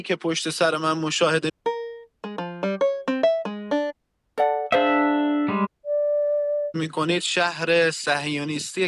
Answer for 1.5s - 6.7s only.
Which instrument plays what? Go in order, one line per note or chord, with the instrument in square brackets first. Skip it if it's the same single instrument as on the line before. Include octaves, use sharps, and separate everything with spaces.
[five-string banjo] A#4
G#3
F3
G3
C#5
C4
E5
G#3
D4
[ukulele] A4 D5 F#5
[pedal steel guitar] D4 E5 [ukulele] G#4 C5 F5
[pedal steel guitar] G3 G#3
[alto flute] D5